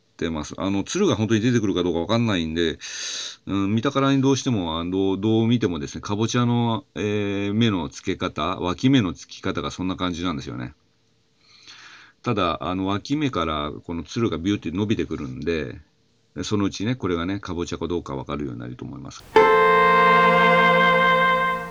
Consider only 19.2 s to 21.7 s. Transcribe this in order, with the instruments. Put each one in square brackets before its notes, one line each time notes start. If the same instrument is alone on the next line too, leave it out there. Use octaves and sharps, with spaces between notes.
[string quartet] F3 A#3 [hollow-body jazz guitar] A4 [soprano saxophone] C5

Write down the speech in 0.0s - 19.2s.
てます。あの、つるが本当に出てくるかどうかわかんないんで、うん、見たからにどうしても、あのどう見てもですね、かぼちゃの、えー、目の付け方、脇芽の付き方がそんな感じなんですよね。ただ、あの、脇芽からこのつるがビューって伸びてくるんで、そのうちね、これがね、かぼちゃかどうかわかるようになると思います。